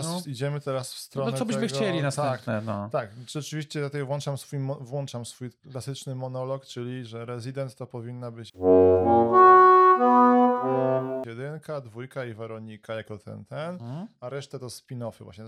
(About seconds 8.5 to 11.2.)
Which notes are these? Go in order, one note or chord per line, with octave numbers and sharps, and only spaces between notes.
F#2
A#2
F#4
B3
C3